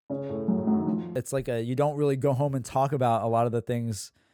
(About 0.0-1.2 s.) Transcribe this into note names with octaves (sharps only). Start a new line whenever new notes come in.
C#3 C#4
A2 A3
F#2 F#3
A2 A3
F#2 F#3
D#3
F3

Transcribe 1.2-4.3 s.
it's like a you don't really go home and talk about a lot of the things